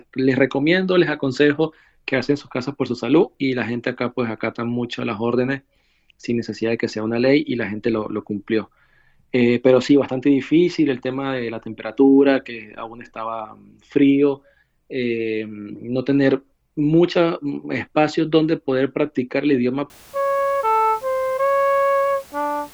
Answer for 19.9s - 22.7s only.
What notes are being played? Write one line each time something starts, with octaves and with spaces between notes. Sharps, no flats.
C#5
A4
C5
C#5
D4